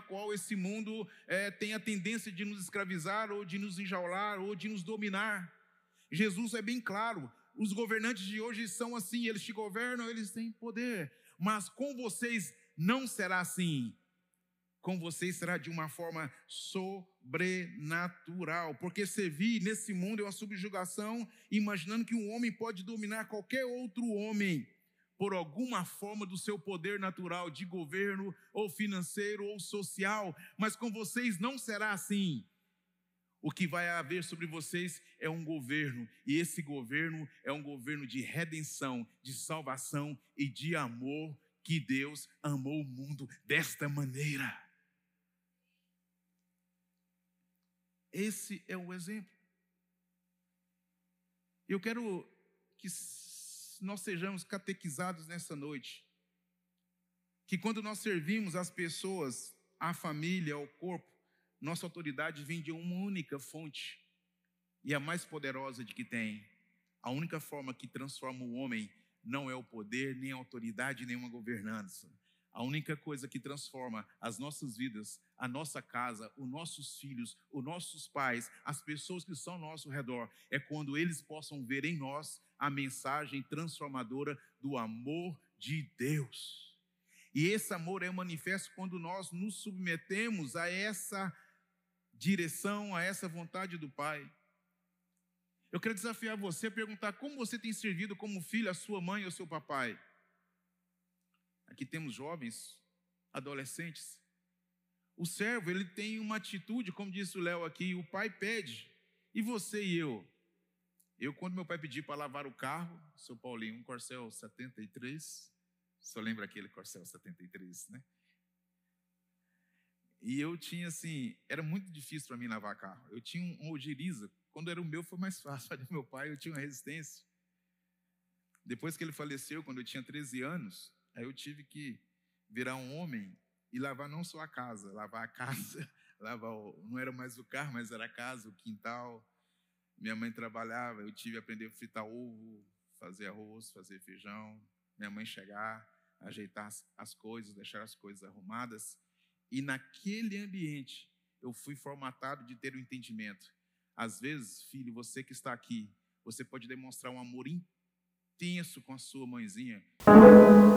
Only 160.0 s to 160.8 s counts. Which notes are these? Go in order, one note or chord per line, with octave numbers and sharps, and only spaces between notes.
G#3
A3
B4